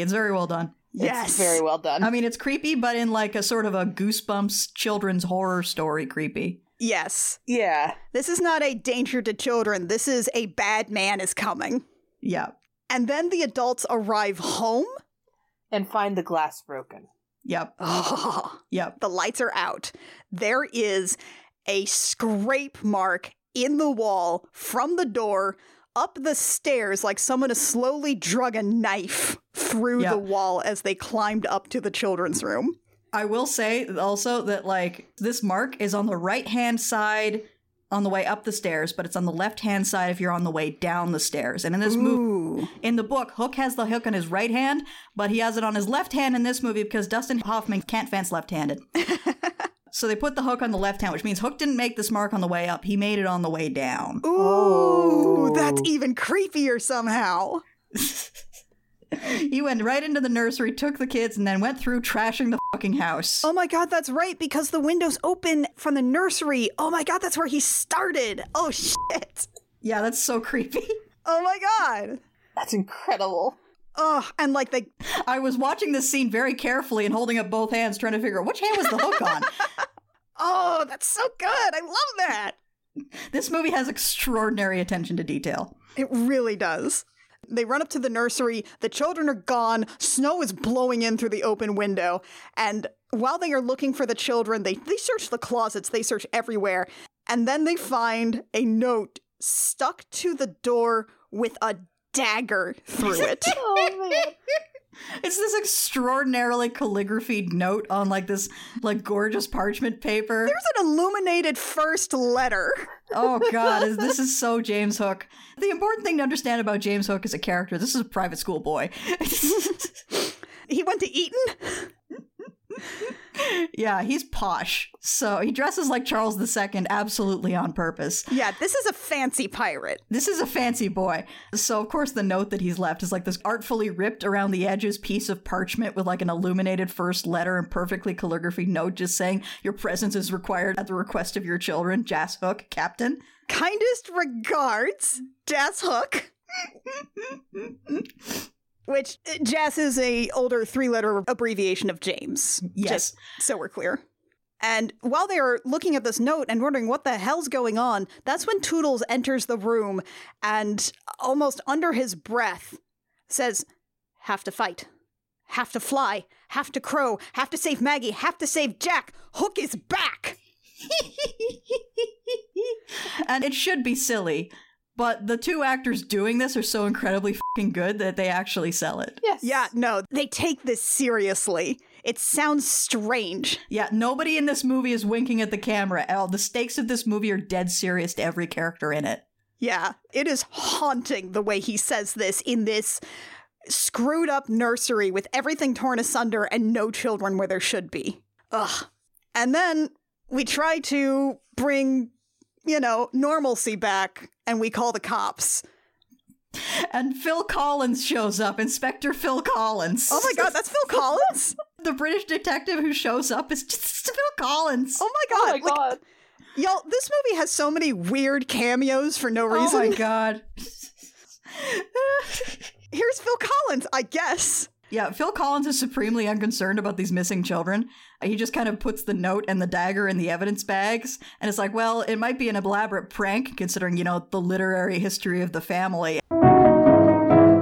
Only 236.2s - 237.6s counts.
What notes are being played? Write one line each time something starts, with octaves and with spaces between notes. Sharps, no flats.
E4
D#2 C#3 F#3 D#4 F#4
D#4
G#2 E3 D#4
D#4
G#2 E3 E4